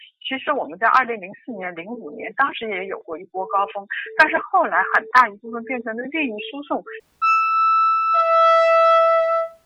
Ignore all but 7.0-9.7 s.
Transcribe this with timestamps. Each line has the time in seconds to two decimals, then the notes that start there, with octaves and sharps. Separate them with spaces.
7.22 E6
8.16 E5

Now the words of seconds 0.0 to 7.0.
其实我们在二零零四年、零五年当时也有过一波高峰，但是后来很大一部分变成了利益输送，